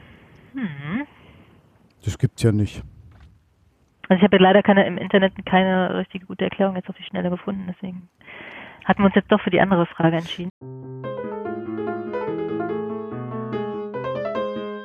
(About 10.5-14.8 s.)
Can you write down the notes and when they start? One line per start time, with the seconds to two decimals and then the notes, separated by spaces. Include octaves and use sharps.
10.61 C3
10.83 C3
11.04 G#3 C5
11.17 B4
11.24 G#3
11.31 A4
11.45 A2 F4
11.66 A2
11.77 G#4
11.86 G#3 F4
12.07 G#3
12.13 B4
12.21 A4
12.27 E3 G#4
12.38 G#4
12.48 A2 G#4
12.60 F4
12.69 A3 G#4
12.89 A3
13.11 B2
13.31 A3
13.52 G#3 G#4
13.74 G#3
13.94 C3 B4
14.04 C5
14.14 G#3 D5
14.25 E5
14.35 G#3 C5
14.56 G#3